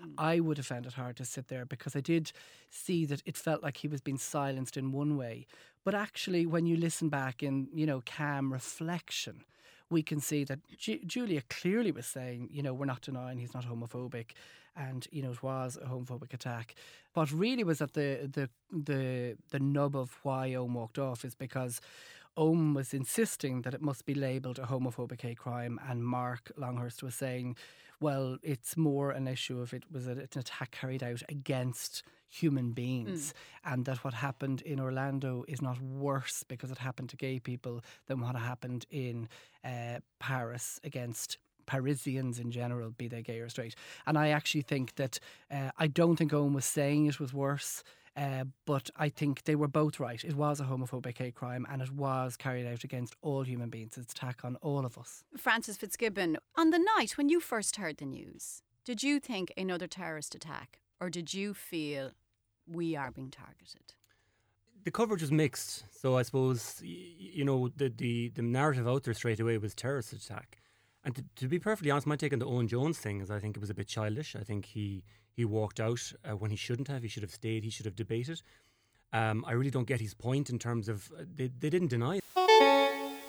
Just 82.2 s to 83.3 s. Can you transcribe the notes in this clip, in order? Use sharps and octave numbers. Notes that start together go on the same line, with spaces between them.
F#4
A4
C#4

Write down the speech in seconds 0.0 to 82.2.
I would have found it hard to sit there because I did see that it felt like he was being silenced in one way. But actually, when you listen back in, you know, calm reflection, we can see that Ju- Julia clearly was saying, you know, we're not denying he's not homophobic, and you know it was a homophobic attack. What really was at the the the the nub of why Owen walked off is because Owen was insisting that it must be labelled a homophobic hate crime, and Mark Longhurst was saying, well, it's more an issue if it was an attack carried out against human beings, and that what happened in Orlando is not worse because it happened to gay people than what happened in uh, Paris against Parisians in general, be they gay or straight. And I actually think that uh, I don't think Owen was saying it was worse. Uh, but I think they were both right. It was a homophobic hate crime and it was carried out against all human beings. It's attack on all of us. Francis Fitzgibbon, on the night when you first heard the news, did you think another terrorist attack or did you feel we are being targeted? the coverage was mixed. So I suppose you know the, the the narrative out there straight away was terrorist attack, And to, to, be perfectly honest, my take on the Owen Jones thing is I think it was a bit childish. I think he he walked out uh, when he shouldn't have. He should have stayed. He should have debated. Um, I really don't get his point in terms of uh, they, they didn't deny